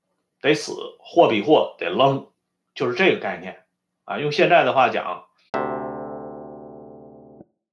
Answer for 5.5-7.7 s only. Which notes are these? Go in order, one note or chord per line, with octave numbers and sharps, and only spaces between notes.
D2 C3 E5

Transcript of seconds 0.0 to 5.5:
得死，货比货得扔，就是这个概念啊。用现在的话讲，